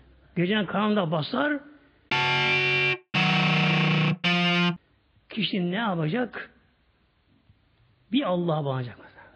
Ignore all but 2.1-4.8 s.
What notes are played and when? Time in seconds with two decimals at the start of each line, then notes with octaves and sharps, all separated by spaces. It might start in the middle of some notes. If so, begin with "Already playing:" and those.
2.12 F#4 A5
3.15 D#3 F#3
4.25 F3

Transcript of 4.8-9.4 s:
kişi ne yapacak? Bir Allah'a bağlanacak.